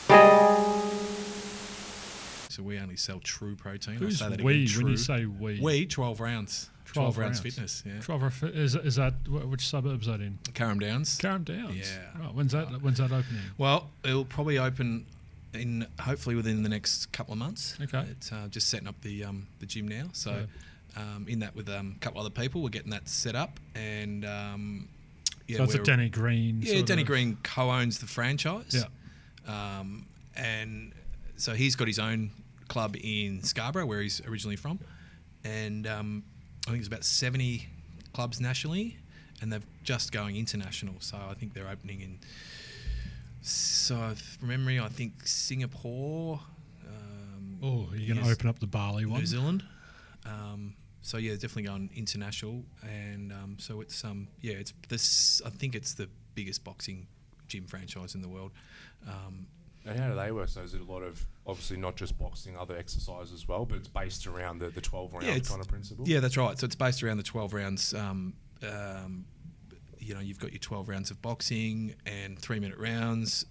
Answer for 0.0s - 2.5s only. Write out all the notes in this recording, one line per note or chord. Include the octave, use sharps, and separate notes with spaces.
G3 G#3 G#4 D#5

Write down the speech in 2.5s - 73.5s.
So we only sell True Protein. I'll Who's say that we again, when you say we? we 12 rounds, 12, rounds fitness. Yeah, 12 rounds fi- is, is that wh- which suburb's that in? Carrum Downs. Carrum Downs. Yeah. Right. When's that? When's that opening? Well, it'll probably open in hopefully within the next couple of months. Okay. It's uh, just setting up the um, the gym now. So um, in that with um, a couple other people. We're getting that set up, and um, yeah, so it's a Danny Green. yeah, Danny of- Green co-owns the franchise. Yeah. Um, and so he's got his own club in Scarborough, where he's originally from, and um, I think there's about 70 clubs nationally, and they're just going international. So I think they're opening in. So from memory, I think Singapore. Um, Oh, you're going to open up the Bali one. New Zealand. Um, so yeah, definitely going international, and um, so it's um yeah, it's this. I think it's the biggest boxing gym franchise in the world. Um, And how do they work? So is it a lot of obviously not just boxing, other exercise as well, but it's based around the, the twelve round it's- kind of principle. Yeah, that's right. So it's based around the 12 rounds. Um, um, you know, you've got your 12 rounds of boxing and three minute rounds.